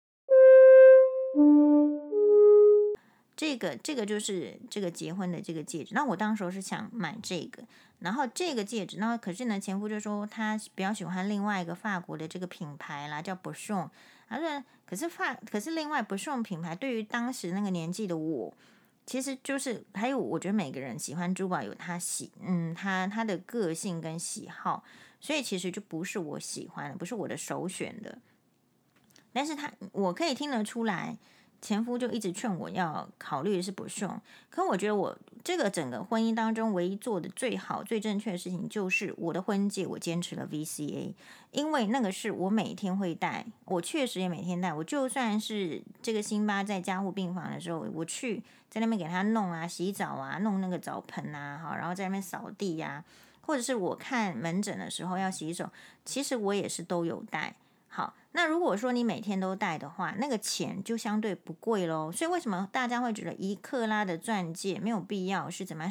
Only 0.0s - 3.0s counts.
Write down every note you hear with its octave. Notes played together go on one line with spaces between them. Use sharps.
C5
D4
G#4